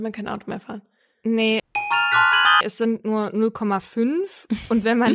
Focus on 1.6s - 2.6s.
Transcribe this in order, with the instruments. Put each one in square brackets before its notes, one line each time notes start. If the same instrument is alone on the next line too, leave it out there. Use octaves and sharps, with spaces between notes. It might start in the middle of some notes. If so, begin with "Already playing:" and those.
[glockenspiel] G#5 D#7
A#5 C#6 F6 A6 D#7 F7
A5 C6 D6 F6 F#6 B6
B5 G#6 D#7 F#7
G#5 D#6 G6 A6 G7